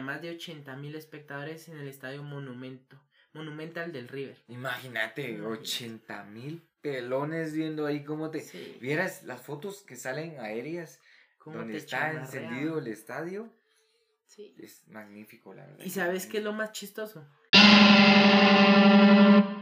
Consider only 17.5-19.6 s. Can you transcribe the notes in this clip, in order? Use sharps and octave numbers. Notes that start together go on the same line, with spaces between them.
G3 G#3